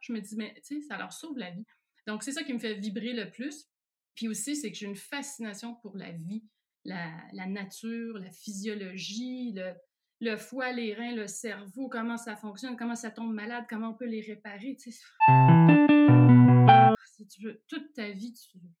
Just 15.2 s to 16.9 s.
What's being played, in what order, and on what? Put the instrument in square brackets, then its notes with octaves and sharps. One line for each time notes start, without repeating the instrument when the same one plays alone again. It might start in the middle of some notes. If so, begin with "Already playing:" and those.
Already playing: [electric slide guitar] A5
C3
E3
D4
D4
B2
B3
B2
A3 G5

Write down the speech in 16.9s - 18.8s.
si tu veux, toute ta vie, tu,